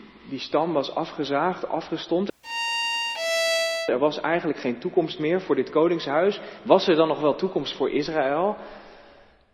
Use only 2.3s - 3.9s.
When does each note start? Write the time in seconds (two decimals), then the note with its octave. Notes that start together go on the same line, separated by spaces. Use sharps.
2.47 A#5
3.18 E5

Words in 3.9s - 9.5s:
Er was eigenlijk geen toekomst meer voor dit koningshuis. Was er dan nog wel toekomst voor Israël?